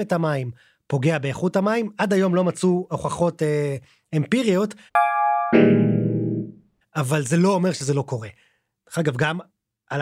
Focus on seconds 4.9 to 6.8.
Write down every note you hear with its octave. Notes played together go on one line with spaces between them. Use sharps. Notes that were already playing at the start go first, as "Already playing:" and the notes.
F5 G#5 D6
A#2 D#3 E3 G3 G#3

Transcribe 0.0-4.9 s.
את המים פוגע באיכות המים עד היום לא מצאו הוכחות אה, אמפיריות